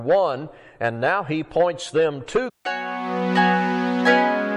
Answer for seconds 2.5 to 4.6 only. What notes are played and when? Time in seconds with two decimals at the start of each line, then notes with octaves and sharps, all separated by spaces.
2.65 F#3 B3 F#4 C#5 G#5
3.35 F#4 C#5 G#5
4.05 G#3 C#4 B4 D#5 G#5